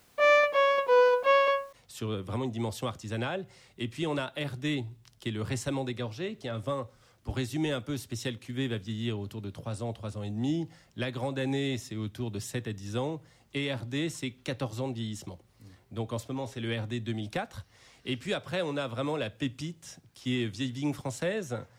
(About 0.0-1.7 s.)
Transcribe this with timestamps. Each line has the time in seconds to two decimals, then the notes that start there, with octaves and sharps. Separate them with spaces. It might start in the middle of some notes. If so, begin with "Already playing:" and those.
0.19 D5
0.54 C#5
0.89 B4
1.25 C#5